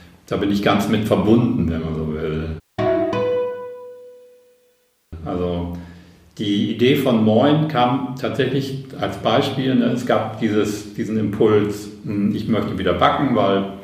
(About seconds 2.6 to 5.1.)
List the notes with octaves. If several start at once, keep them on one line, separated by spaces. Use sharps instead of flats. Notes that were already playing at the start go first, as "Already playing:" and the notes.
D#4 E4 F#4
B4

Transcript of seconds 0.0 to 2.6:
da bin ich ganz mit verbunden, wenn man so will.